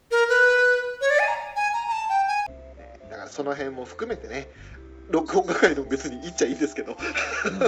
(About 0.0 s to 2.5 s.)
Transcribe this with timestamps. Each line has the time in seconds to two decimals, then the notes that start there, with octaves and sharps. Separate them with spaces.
0.11 A#4
0.29 B4
1.01 C#5
1.10 D5
1.19 G#5
1.28 A#5
1.56 G#5
1.74 A#5
1.87 A#5
1.92 A5
2.09 G5
2.28 G#5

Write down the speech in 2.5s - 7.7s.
ねだからその辺も含めてね録音係の別に言っちゃいいですけど。